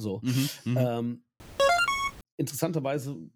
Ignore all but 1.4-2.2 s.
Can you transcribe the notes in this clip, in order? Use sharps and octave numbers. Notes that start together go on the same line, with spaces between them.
C#5
F5
F6
C#6